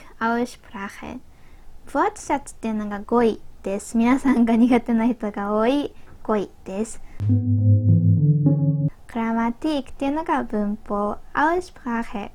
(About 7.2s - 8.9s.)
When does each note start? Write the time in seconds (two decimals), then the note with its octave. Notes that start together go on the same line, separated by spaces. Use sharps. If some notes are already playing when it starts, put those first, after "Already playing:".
Already playing: G#2
7.29 B3
7.58 G#2
7.89 E3
8.17 D3
8.46 C#4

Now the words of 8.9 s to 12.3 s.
Grammatik っていうのが文法。Aussprache。